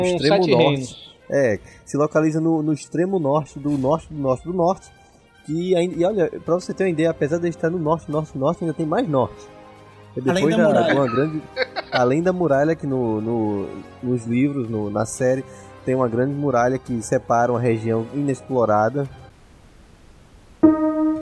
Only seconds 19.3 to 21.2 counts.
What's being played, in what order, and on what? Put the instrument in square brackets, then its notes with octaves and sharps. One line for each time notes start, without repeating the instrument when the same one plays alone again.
[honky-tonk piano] D#4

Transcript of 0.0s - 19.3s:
extremo sete norte. reinos. É, se localiza no, no extremo norte do norte do norte do norte. Que ainda, e olha, pra você ter uma ideia, apesar de estar no norte, norte, norte, ainda tem mais norte. Além depois da da, muralha. grande. além da muralha, que no, no- nos livros, no- na série, tem uma grande muralha que separa uma região inexplorada,